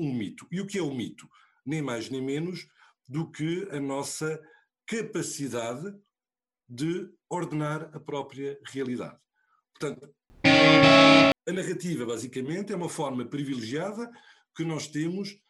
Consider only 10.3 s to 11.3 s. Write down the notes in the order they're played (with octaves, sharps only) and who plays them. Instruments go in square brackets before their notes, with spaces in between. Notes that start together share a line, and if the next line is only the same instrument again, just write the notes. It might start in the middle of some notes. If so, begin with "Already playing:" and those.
[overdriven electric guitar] D#3 [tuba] C#4
[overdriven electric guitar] D#3 E5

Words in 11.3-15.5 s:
a narrativa, basicamente, é uma forma privilegiada que nós temos